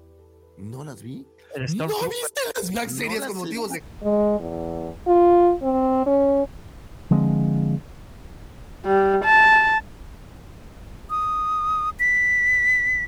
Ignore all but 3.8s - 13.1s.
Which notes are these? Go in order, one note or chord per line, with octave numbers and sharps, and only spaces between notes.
G#3
E2
F4
C4
C#4
D3 F3 G#3 C4
G3
A5
D#6
B6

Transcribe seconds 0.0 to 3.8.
No las vi. ¿No viste las Black No Series las con motivos de.